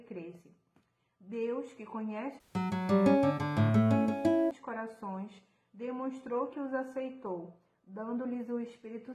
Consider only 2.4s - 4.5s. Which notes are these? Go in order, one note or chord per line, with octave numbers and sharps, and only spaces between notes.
F#3
F#3
G3
C#4
D3
D3
A2
A3
C#4
C#4
E4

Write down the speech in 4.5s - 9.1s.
os corações, demonstrou que os aceitou, dando-lhes o Espírito